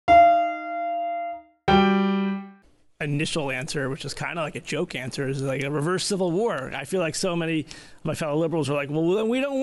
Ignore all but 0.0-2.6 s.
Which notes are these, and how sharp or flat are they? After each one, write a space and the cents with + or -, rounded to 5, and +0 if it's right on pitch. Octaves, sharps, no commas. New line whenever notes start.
D#4 +0 F5 -25
G3 +0 F#4 -5 G5 +0